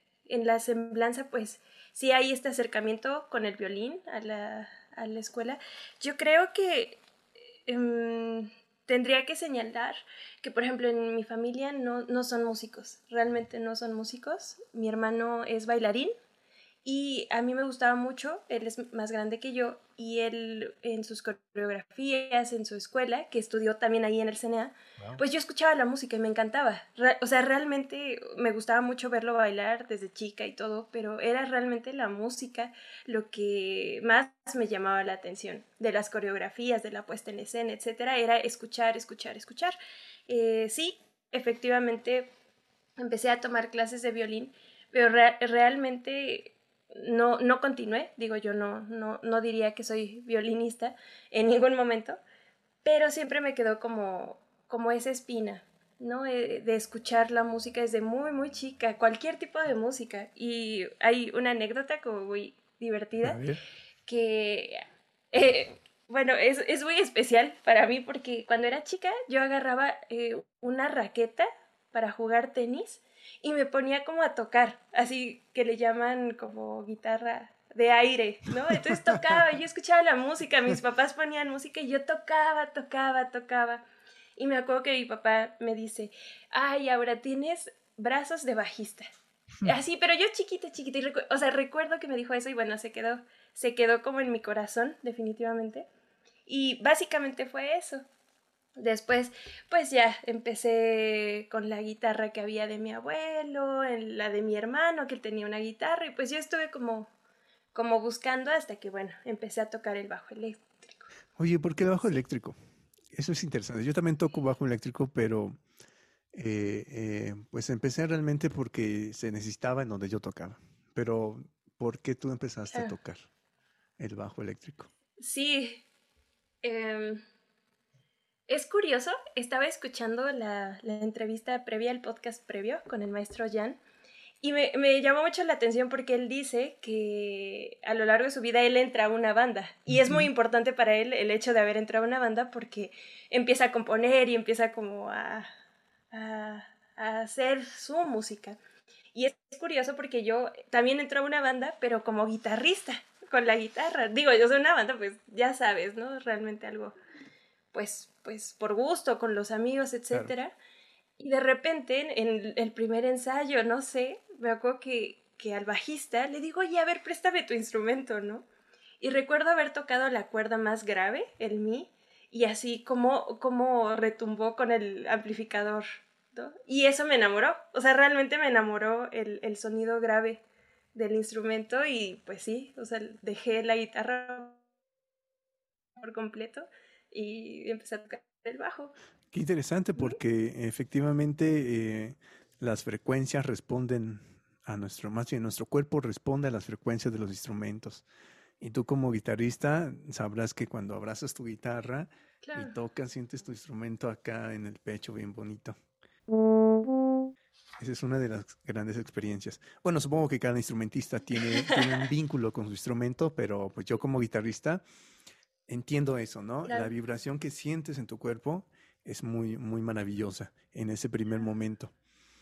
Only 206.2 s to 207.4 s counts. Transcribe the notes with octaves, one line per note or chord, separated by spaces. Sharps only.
A3
C4